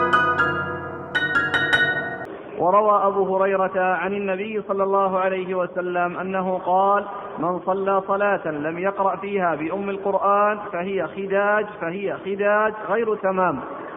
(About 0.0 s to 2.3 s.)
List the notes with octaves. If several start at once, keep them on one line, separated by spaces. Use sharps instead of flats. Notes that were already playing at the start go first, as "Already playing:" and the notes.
Already playing: F#2 F3 B3 B5 D#6 F#6 G#6
D#6 F#6
F6 G#6
F#6 A#6
F6 G#6
F#6 A#6
F#6 A#6